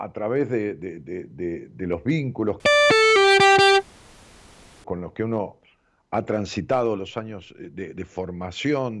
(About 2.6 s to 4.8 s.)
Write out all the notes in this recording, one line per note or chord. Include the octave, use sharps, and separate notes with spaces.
D5
A4
G4
G4
G4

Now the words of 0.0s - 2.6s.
a través de, los vínculos